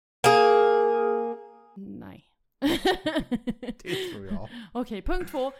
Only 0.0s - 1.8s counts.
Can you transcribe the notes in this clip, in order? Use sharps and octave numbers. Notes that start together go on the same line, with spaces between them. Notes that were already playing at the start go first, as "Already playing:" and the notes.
A#3 G#4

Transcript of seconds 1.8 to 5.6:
nej. Det tror jag. Okej, punkt två.